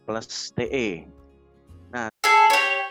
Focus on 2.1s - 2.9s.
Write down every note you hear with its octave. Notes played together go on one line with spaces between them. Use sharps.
G#4 A4
G4 C#5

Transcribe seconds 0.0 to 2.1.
plus TE. Nah,